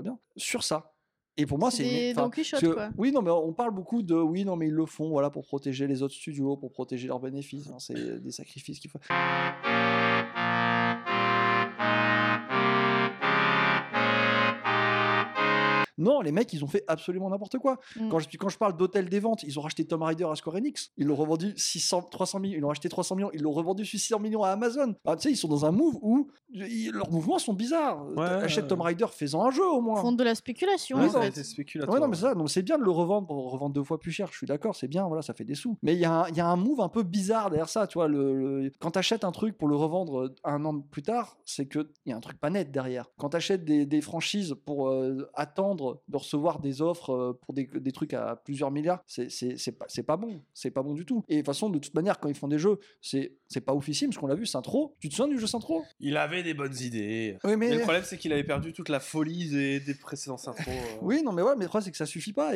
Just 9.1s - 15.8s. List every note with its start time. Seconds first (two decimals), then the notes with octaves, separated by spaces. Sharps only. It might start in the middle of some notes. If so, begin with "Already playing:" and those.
Already playing: C#3 F3 C4
9.62 A#2 F3 A#3 C#4 G4
10.34 A#2 F3 A#3
11.05 A#2 G3 C4 F4
11.77 A#2 G#3 D#4
12.48 C3 G3 A#3
13.20 C#3 F3 G#3 C4 G4
13.92 A#2 G#3 C#4 G#4 C5
14.63 A#2 G#3 D#4 G4
15.34 C#3 G#3 D#4 G#4 C5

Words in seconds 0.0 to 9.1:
bien. Sur ça et pour moi C'est des Quichotte, quoi. oui, non, mais on parle beaucoup de oui, non, mais ils le font, voilà, pour protéger les autres studios, pour protéger leurs bénéfices. hein, c'est des sacrifices qu'il faut.